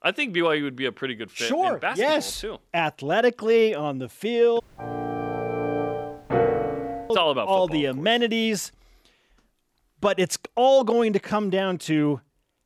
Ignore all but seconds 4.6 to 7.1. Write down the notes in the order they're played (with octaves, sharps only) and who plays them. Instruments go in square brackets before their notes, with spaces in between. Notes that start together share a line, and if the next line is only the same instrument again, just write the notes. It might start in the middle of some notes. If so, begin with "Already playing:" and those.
[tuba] A#1 [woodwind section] D3 G5
[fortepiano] B1 G2 F#4 [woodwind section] D3 [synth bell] C#4 A#4 F5